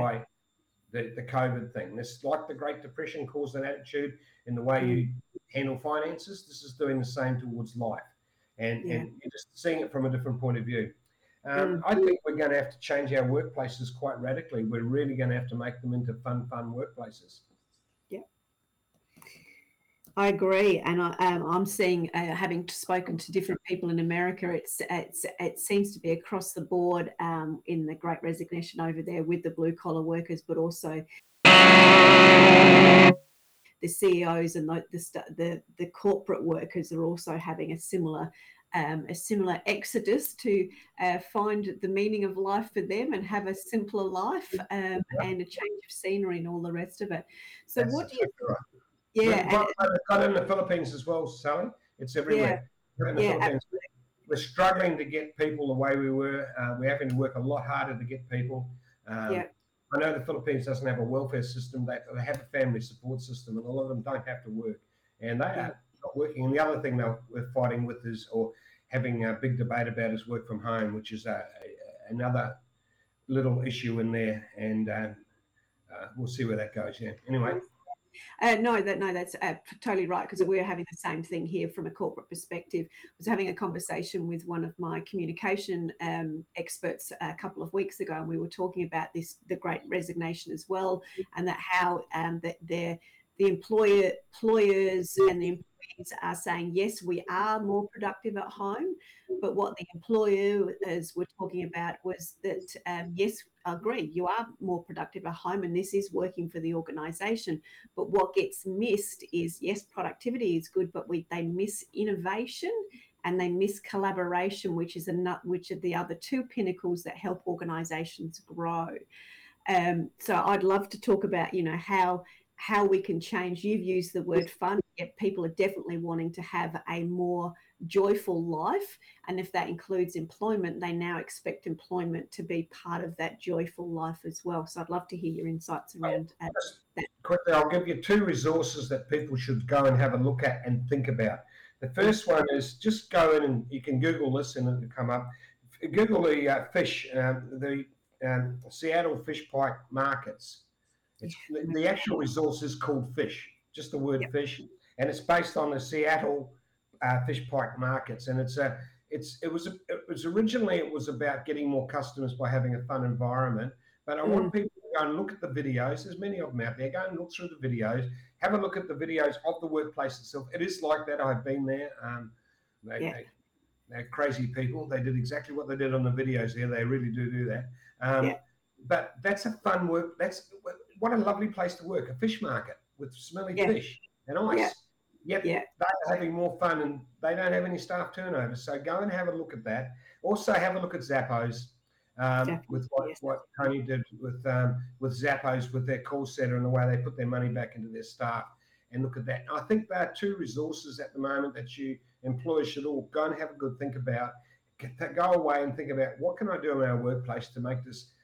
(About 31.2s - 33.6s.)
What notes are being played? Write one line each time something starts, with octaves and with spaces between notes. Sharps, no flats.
C#2 F#3